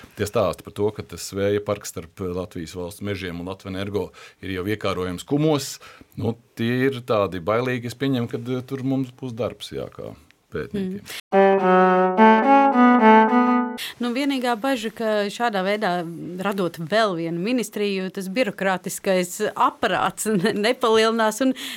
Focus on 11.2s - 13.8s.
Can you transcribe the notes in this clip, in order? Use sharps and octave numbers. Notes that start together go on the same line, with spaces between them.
G3
F#3
A3
C#4
B3
A3
B3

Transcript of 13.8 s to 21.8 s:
Nu, vienīgā bažas, ka šādā veidā radot vēl vienu ministriju, tas birokrātiskais aparāts nepalielinās un